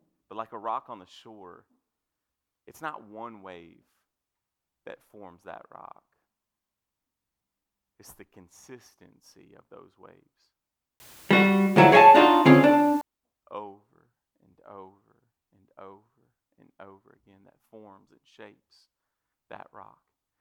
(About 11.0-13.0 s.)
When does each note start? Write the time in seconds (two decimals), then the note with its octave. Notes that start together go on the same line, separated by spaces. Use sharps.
11.31 G3 F#4
11.76 D2 F3 F#3 E4 F#5
11.92 G#4 C#5 D#5 E5 G#5 A5
12.14 D4 D#4 F4 F#4
12.45 D3 C4 C#4 F4 G#4
12.64 D4